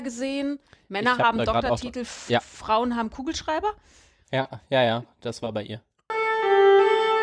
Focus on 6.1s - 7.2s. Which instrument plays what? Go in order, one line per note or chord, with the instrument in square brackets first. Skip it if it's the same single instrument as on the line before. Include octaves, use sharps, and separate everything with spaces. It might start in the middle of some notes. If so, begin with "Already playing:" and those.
Already playing: [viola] A4
G4
A4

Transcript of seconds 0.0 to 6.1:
gesehen. Männer hab haben auch- Doktortitel, F- Ja. Frauen haben Kugelschreiber. Ja, ja, ja, das war bei ihr.